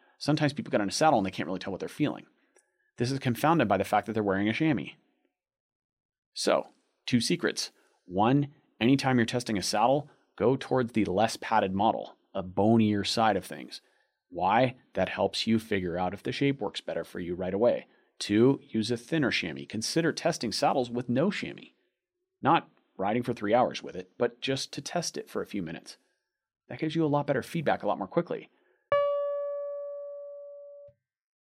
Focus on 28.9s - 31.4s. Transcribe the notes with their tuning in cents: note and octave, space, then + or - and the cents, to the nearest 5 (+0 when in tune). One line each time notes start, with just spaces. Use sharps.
D5 -45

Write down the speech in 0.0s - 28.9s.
Sometimes people get on a saddle and they can't really tell what they're feeling. This is confounded by the fact that they're wearing a chamois. So, two secrets. One, anytime you're testing a saddle, go towards the less padded model, a bonier side of things. Why? That helps you figure out if the shape works better for you right away. Two, use a thinner chamois. Consider testing saddles with no chamois. Not riding for three hours with it, but just to test it for a few minutes. That gives you a lot better feedback a lot more quickly.